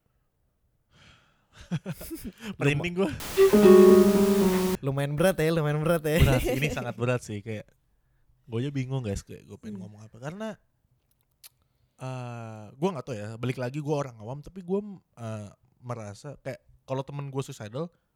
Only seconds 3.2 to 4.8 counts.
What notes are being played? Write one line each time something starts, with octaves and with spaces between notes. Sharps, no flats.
G4
G#3
G3 F#4
G#3
G3
F#3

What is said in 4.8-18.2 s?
lumayan berat ya lumayan berat ya Berat. Ini sangat berat sih kayak. Gue aja bingung guys kayak gue pengen ngomong apa karena eh gue nggak tahu ya. Balik lagi gue orang awam tapi gue eh, merasa kayak kalau temen gue suicidal